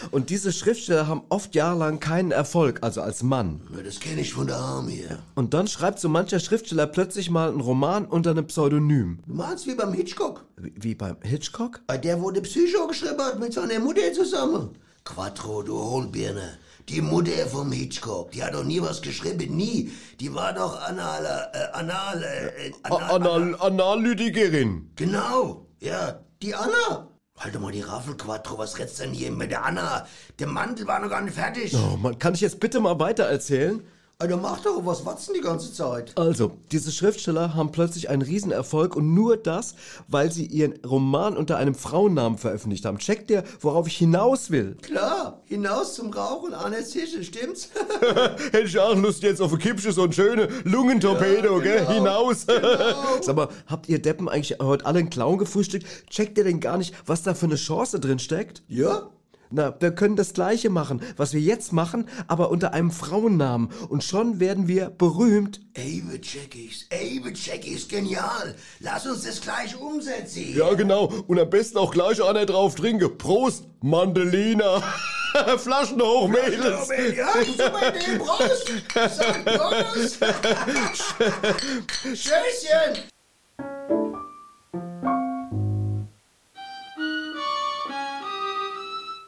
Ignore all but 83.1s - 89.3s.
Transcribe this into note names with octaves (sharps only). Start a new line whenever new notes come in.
C#4
A3 D4 E4 G4 G#4 D5
D6
F3
C4 F5 C#6
G#1
G5
D#4 F#6
D5 C#6
C#4 G#5
G4 D#6
E6